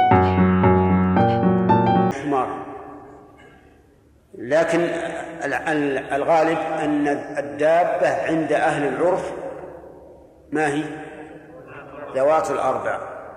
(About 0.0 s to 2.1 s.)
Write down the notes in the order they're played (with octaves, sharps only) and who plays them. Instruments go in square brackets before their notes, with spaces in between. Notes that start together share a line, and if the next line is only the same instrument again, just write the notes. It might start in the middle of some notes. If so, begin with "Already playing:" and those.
Already playing: [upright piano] F#5
F#2
F#3
F#2
F#3
A#2 G5
F#3
A#2 A5
G5
F#3